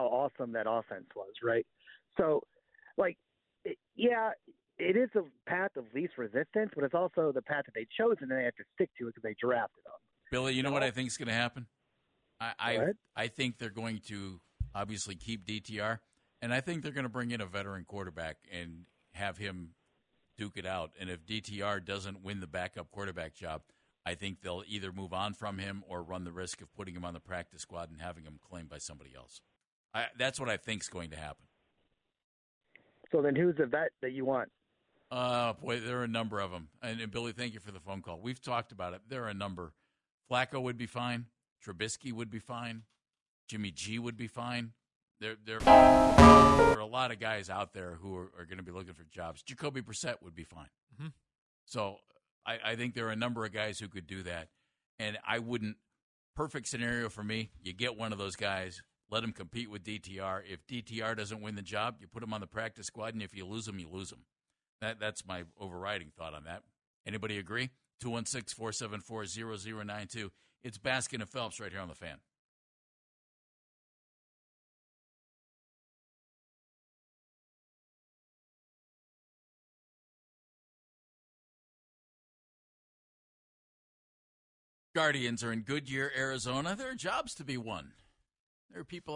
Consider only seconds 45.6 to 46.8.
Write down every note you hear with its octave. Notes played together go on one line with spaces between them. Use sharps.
C4 D#4 E5 G5 G#5
D#2 C#3 D#5 B5 D6
A#4